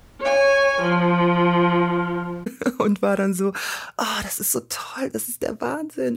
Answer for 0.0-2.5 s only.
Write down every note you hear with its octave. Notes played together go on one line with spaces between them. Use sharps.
C#5 G#5
F3